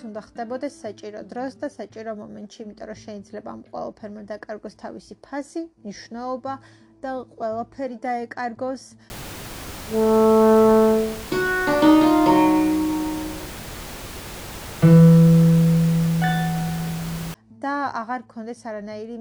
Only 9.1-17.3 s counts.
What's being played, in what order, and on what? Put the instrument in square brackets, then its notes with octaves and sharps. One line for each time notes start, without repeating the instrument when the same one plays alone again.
[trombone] A3
[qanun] F#4
D4
D#4
F4
F#3
[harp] E3
F#5 A6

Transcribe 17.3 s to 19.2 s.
და აღარ კონდეს არანაირი